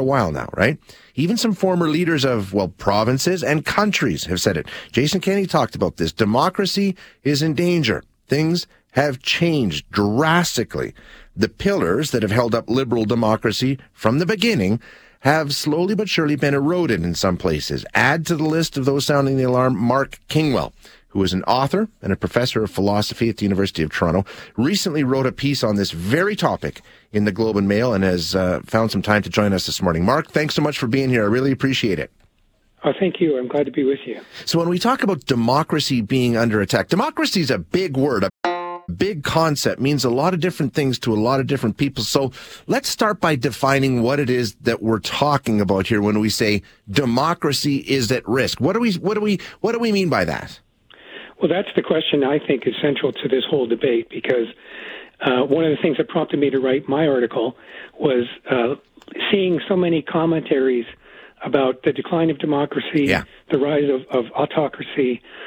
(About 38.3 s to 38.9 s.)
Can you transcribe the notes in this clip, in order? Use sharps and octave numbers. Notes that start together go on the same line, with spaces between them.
F3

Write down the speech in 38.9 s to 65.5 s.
big concept, means a lot of different things to a lot of different people. So let's start by defining what it is that we're talking about here when we say democracy is at risk. What do we, what do we, what do we mean by that? Well, that's the question I think is central to this whole debate because uh, one of the things that prompted me to write my article was uh, seeing so many commentaries about the decline of democracy, yeah. the rise of, of autocracy,